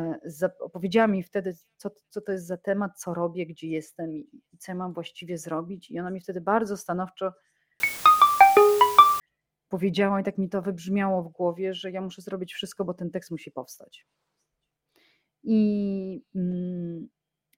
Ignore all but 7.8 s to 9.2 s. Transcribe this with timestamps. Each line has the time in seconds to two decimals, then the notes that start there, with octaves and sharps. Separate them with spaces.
7.83 C#7
8.06 D#6
8.22 D6
8.41 G5
8.57 G#4
8.81 B5
8.99 D6